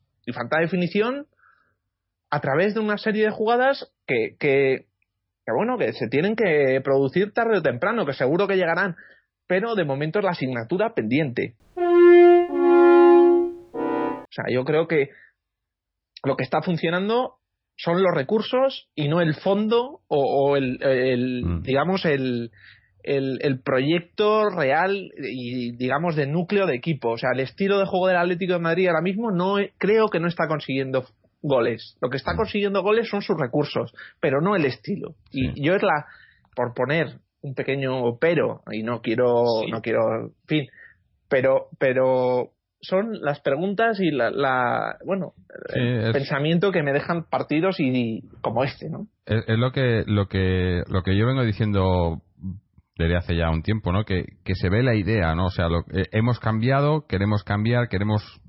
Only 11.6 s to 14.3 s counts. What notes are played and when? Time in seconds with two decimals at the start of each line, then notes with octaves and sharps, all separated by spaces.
11.79 F4
12.51 C#4 F4
13.74 E2 C3 B3 D4 E4 A#4